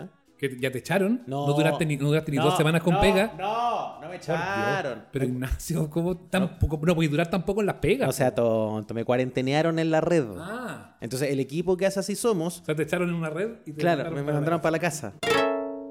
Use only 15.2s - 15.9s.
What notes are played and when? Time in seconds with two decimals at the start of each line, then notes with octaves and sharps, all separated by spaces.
15.23 F5
15.26 A#4
15.30 A4
15.34 C#4
15.37 E5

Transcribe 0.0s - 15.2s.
¿eh? Que ya te echaron. No, duraste ni, no duraste ni No, dos semanas con no, pega. No, no me echaron. Pero Ignacio, ¿cómo tampoco? No, puede durar tampoco en las pegas. No sea tonto, me cuarentenearon en la red. Ah. Entonces, el equipo que hace así somos, O sea, te echaron en una red y te claro, me, mandaron para la casa.